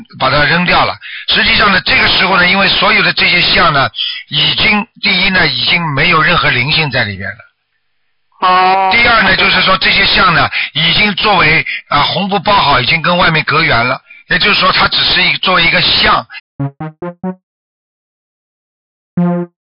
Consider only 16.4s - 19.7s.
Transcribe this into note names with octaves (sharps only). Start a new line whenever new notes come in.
C#3
D#3
F3
F#3
F3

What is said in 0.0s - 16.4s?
把它扔掉了。实际上呢，这个时候呢，因为所有的这些像呢，已经第一呢，已经没有任何灵性在里边了。哦。第二呢，就是说这些像呢，已经作为啊红布包好，已经跟外面隔远了。也就是说，它只是一作为一个像，